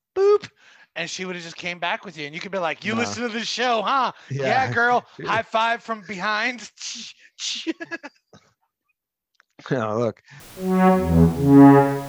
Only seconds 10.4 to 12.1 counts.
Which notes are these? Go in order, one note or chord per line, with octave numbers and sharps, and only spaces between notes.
F#3
E2
C#3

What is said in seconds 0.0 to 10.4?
boop. And she would have just came back with you. And you could be like, you No. listen to the show, huh? Yeah, girl. High five from behind. No, look,